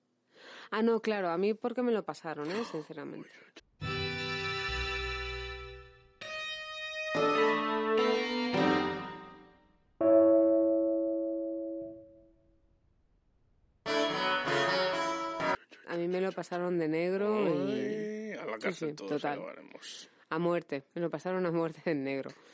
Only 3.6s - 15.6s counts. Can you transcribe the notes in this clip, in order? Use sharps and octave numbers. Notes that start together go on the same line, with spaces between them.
F#2 B2 D#3 G4 B4 E6 A6
B1
D#5
D4 A4
A3 A5 B5
B3 F5 A#5
F2 D3 G3 C4 D#4 C5
E4 C#5 E5
A3 D4 E4
F#3 B3
C#3 A3 F4
F#3
E4
F#2 B2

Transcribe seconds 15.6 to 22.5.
A mí me lo pasaron de negro y... A la Sí, cárcel sí, todos total. acabaremos. A muerte, me lo pasaron a muerte en negro.